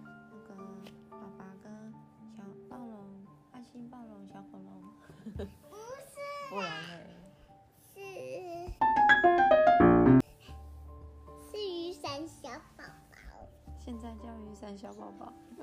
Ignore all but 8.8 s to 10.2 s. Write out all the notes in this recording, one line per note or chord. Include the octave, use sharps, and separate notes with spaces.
A5
G#5
G#6
F4
G5
D#5
F5
A#1
C3